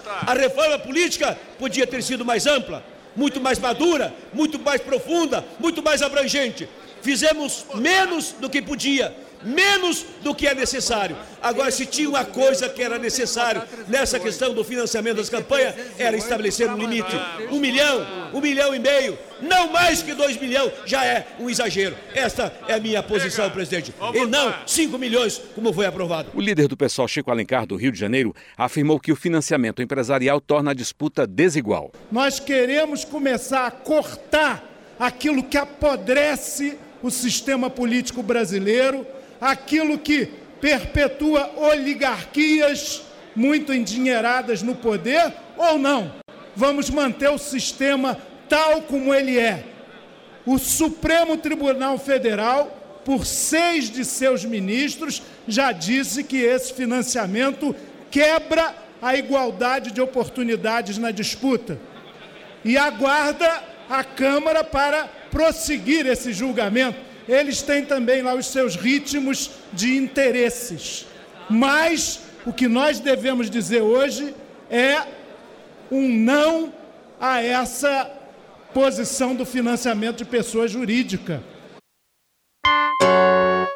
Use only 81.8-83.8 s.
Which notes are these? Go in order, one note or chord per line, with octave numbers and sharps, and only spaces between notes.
D4 C6
F#2 F#3 A4 C#5